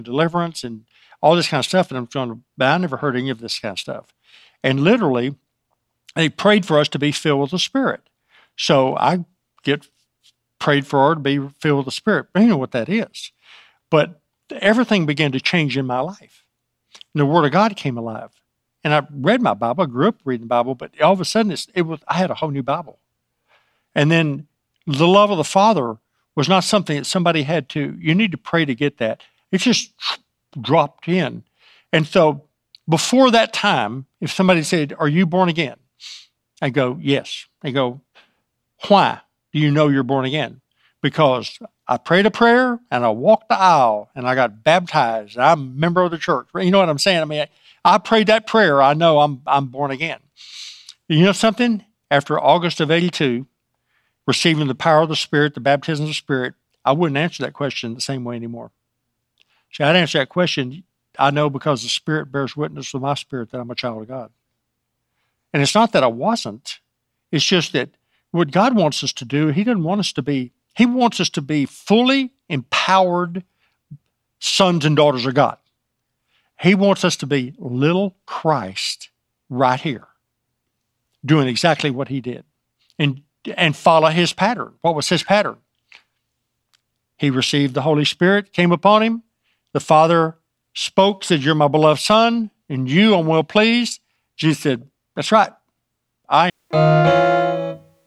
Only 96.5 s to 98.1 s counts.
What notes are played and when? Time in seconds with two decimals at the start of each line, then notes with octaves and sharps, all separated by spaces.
96.73 D#3 F4
97.05 E3 C#4